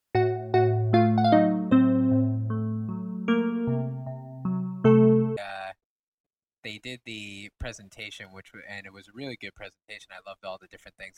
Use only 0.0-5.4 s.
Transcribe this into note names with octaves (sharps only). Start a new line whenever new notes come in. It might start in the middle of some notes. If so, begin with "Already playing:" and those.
A2 F#4 F#5
A2 F#4 F#5
A3 F4 F5
F#5
F5
F#3 D#4 D#5
A2 C4 C5
A2
A3
F#3
A3 A#3 A#4
C3
C3
F#3
C3 A3 A4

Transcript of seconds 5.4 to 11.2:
Uh, they did the presentation, which and it was a really good presentation. I loved all the different things.